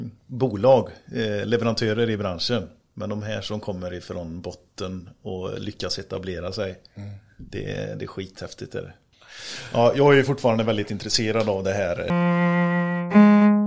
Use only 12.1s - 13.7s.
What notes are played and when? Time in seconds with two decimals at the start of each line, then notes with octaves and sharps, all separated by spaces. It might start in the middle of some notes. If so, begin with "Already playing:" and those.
Already playing: F3
13.11 G#3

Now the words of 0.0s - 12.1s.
bolag, eh, leverantörer i branschen. Men de här som kommer ifrån botten och lyckas etablera sig. Det, är- det är skithäftigt. Är det. Ja, jag är fortfarande väldigt intresserad av det här.